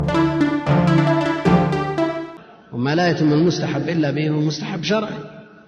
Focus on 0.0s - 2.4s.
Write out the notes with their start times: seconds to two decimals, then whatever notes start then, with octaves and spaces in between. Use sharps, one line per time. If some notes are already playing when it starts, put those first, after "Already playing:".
Already playing: D2 D3 F3
0.08 D4
0.14 E4
0.41 D4
0.66 D2 D3 F3 D4
0.87 E4
0.98 D4
1.07 E4
1.21 D4
1.26 E4
1.45 D2 D3 F3 G4
1.72 G4
1.98 E4